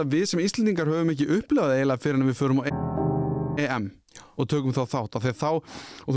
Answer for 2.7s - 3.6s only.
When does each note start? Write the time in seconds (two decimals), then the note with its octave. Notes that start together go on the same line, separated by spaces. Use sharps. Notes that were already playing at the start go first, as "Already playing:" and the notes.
Already playing: E1 E2 C3 D#3
2.97 C3 D#3